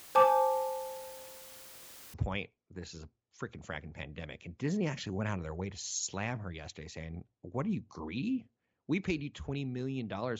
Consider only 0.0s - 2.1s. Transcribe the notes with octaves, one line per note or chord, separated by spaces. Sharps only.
C5 G#5 A5 D6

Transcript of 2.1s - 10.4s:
point. This is a freaking fracking pandemic, and Disney actually went out of their way to slam her yesterday, saying, "What do you agree? We paid you 20 million dollars